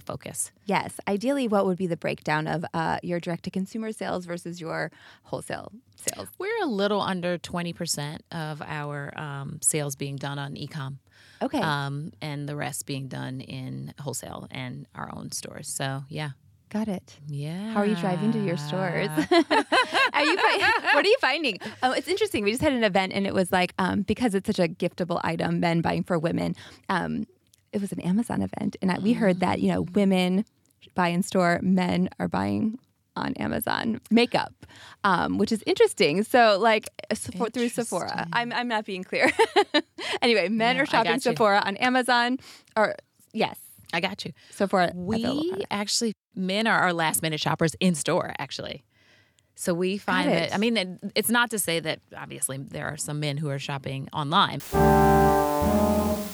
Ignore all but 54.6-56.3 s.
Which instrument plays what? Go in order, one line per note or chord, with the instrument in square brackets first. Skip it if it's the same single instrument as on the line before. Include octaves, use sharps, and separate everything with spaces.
[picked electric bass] C#2 D#3 A3 [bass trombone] D3 [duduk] G4
[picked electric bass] E2 F#3 A3 [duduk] G#3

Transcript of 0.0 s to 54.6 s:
focus yes. Ideally, what would be the breakdown of uh, your direct to consumer sales versus your wholesale sales? We're a little under 20% of our um, sales being done on ecom. Okay. Um, and the rest being done in wholesale and our own stores. So, yeah. Got it. Yeah. How are you driving to your stores? are you fi- what are you finding? Oh, it's interesting. We just had an event and it was like um, because it's such a giftable item, men buying for women. Um, it was an Amazon event, and I, we heard that you know women buy in store, men are buying on Amazon makeup, um, which is interesting. So like through Sephora, I'm I'm not being clear. anyway, men Yeah, are shopping. Sephora on Amazon, or yes, I got you. Sephora. We actually, men are our last minute shoppers in store, actually. So we find that. I mean, it, it's not to say that obviously there are some men who are shopping online,